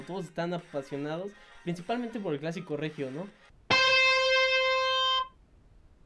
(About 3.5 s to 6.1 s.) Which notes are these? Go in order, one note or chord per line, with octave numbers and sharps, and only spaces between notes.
C5 C6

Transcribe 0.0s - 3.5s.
Todos están apasionados, principalmente por el clásico regio, ¿no?